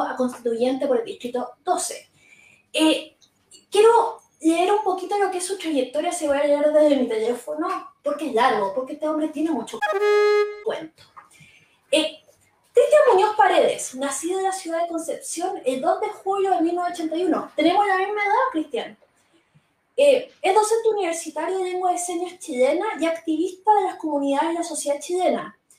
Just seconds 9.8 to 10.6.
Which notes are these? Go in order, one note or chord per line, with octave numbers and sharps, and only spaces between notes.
G#5
D#5
G4
G#4